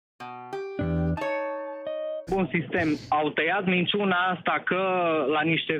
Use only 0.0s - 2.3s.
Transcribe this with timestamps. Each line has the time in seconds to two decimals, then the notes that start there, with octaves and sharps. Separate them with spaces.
0.20 B2
0.53 G4
0.79 E2 G2 D4
1.17 D#4 C#5 A5
1.87 D#5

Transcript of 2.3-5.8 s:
bun sistem. Au tăiat minciuna asta că la niște